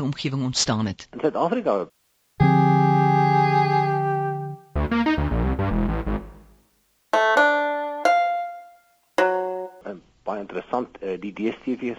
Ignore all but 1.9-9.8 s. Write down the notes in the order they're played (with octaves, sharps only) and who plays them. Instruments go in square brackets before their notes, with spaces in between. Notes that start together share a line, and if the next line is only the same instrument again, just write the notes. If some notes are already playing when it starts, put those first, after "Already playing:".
[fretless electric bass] D3 F3 C4 [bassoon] G4 [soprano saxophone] G#4
[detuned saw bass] D2
A#3
D#4
D2
A#1
C2
G2
E1
A1
G#1
[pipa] A3
D4
F5
F#3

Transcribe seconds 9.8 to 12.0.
uh, baie interessant uh, die DStv